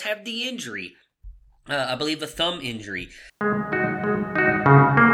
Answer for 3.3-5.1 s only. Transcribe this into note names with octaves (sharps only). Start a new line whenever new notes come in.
G#3
D#4 F#4
G#3
D#4 F#4
C#3
A#3